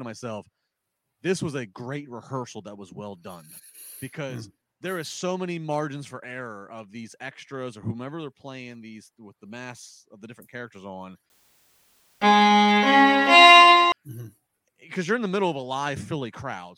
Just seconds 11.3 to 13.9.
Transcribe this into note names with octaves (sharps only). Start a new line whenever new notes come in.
G#3
C#4
F4